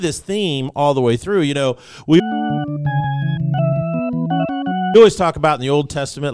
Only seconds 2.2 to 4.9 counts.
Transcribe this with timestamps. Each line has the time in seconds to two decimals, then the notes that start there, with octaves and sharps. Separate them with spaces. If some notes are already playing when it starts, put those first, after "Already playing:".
Already playing: A3 F#5
2.32 D4
2.50 D3
2.68 D3
2.85 C#3 G#5
3.04 C#3
3.22 E3
3.40 C#3
3.54 F#5
3.58 E3 E5
3.76 E3
3.94 B3
4.13 E3
4.30 C#4 F#5
4.40 E5
4.49 C#4 F#5
4.66 F#3 F#5